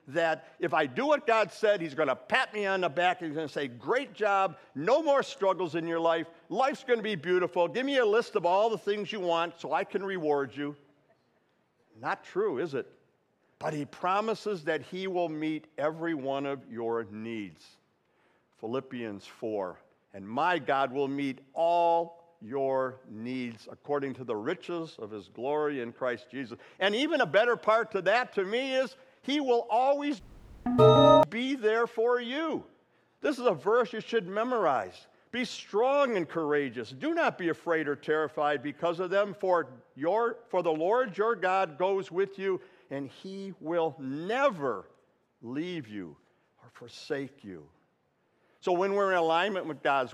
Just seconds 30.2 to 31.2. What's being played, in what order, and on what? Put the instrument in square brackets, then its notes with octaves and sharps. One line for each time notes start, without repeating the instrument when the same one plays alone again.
[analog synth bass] B3
[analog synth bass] C3 [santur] D#4 E5 G#5 [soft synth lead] A4 [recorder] D#6
[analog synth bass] C#4 [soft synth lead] D5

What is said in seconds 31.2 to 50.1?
be there for you. This is a verse you should memorize Be strong and courageous. Do not be afraid or terrified because of them, for, your, for the Lord your God goes with you, and he will never leave you or forsake you. So, when we're in alignment with God's